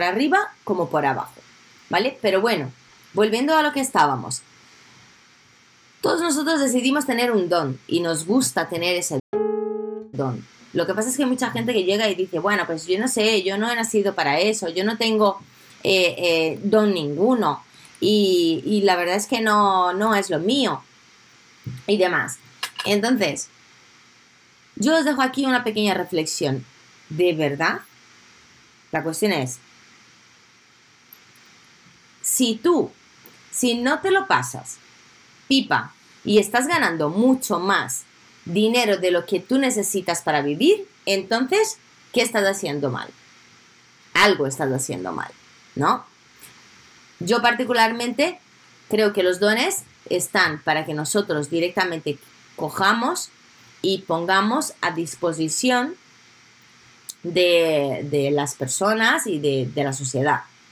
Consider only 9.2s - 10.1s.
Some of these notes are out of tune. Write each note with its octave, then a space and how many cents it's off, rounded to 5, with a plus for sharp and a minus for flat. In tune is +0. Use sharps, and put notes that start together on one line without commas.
A3 +0 G#4 +5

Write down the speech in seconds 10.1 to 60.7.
don. Lo que pasa es que hay mucha gente que llega y dice, bueno, pues yo no sé, yo no he nacido para eso, yo no tengo eh, eh, don ninguno y, la verdad es que no, no es lo mío y demás. Entonces, yo os dejo aquí una pequeña reflexión. ¿De verdad? La cuestión es, si tú, si no te lo pasas, pipa, y estás ganando mucho más dinero de lo que tú necesitas para vivir, entonces, ¿qué estás haciendo mal? Algo estás haciendo mal, ¿no? Yo particularmente creo que los dones están para que nosotros directamente cojamos y pongamos a disposición de, las personas y de, la sociedad,